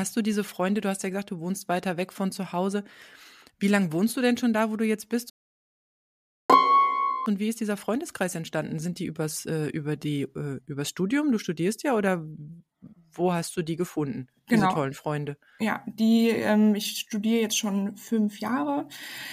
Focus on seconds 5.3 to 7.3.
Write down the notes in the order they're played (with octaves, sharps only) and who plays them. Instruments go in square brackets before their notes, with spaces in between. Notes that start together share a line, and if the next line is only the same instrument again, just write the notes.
[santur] C6 C#6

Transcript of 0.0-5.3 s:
Hast du diese Freunde, du hast ja gesagt, du wohnst weiter weg von zu Hause. Wie lange wohnst du denn schon da, wo du jetzt bist?